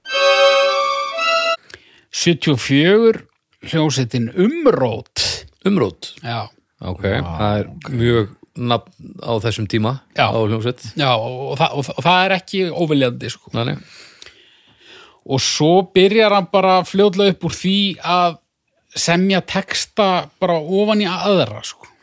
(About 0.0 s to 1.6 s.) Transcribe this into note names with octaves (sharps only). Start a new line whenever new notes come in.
G4 C#5 C#6 D#6 E6 G6
C#6 D6
E5 E6 F6